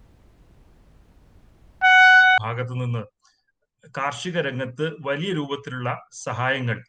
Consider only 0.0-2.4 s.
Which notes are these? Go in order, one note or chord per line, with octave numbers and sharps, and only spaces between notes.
F#5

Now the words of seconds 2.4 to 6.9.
ഭാഗത്തു നിന്ന് കാർഷിക രംഗത്ത് വലിയ രൂപത്തിലുള്ള സഹായങ്ങൾ